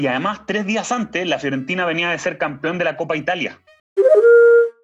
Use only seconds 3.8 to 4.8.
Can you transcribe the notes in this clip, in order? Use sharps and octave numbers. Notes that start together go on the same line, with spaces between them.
G4
C5
D#5
G#4
A#4